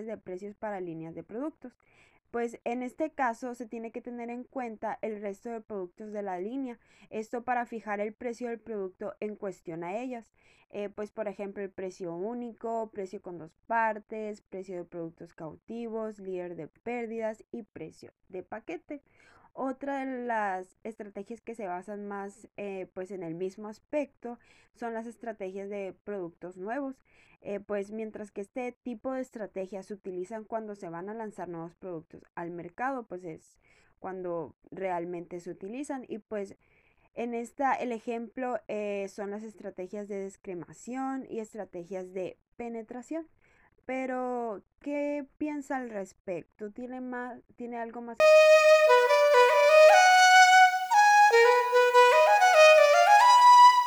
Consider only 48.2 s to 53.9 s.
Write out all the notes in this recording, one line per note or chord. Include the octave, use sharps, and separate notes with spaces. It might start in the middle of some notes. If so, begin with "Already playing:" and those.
Already playing: D#5
B4
D5
D5
B4
D#5
D5
D#5
G#5
F#5
A#5
G#5
A#4
B4
B4
B4
D#5
G#5
F#5
D#5
D#5
D5
F5
G#5
B5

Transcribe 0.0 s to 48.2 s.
de precios para líneas de productos. Pues en este caso se tiene que tener en cuenta el resto de productos de la línea esto para fijar el precio del producto en cuestión a ellas. Eh, pues por ejemplo el precio único precio con dos partes precio de productos cautivos líder de pérdidas y precio de paquete otra de las estrategias que se basan más eh, pues en el mismo aspecto son las estrategias de productos nuevos. Eh, pues mientras que este tipo de estrategias se utilizan cuando se van a lanzar nuevos productos al mercado, pues es cuando realmente se utilizan y pues en esta el ejemplo eh, son las estrategias de descremación y estrategias de penetración. Pero, ¿qué piensa al respecto? ¿Tiene, más, ¿Tiene algo más